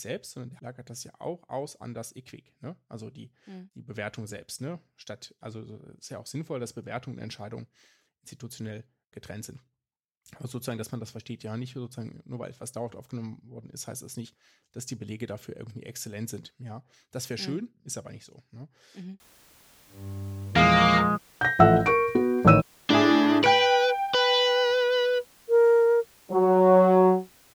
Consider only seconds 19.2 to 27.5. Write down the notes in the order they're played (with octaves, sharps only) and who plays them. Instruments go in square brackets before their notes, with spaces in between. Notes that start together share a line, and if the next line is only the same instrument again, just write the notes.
[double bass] G2
[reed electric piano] E2 F5 [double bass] A#2 F3 [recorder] G#3 [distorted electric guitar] A#3
[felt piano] G6 A#6
A1 F3 A4 E5 F#5 E6
A#4 C#6 D7
B3 F#4
A1 D#3 C#5 E6 D#7
[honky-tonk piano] A2 E4 G#4 [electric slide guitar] D4
[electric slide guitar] B4 [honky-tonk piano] G5 D7
[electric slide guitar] B4
[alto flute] A#4
[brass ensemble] F#3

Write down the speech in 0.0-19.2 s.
selbst, sondern der lagert das ja auch aus an das EQUIC, ne? Also die, mhm. die Bewertung selbst, ne? Statt, also ist ja auch sinnvoll, dass Bewertung und Entscheidung institutionell getrennt sind. Aber sozusagen, dass man das versteht, ja, nicht sozusagen, nur weil etwas dauerhaft aufgenommen worden ist, heißt das nicht, dass die Belege dafür irgendwie exzellent sind. Ja, das wäre schön, mhm. ist aber nicht so. Ne? Mhm.